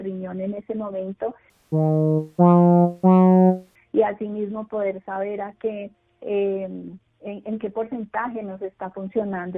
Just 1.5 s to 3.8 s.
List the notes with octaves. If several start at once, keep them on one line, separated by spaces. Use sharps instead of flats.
D#3
F3
F#3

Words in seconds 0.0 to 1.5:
riñón en ese momento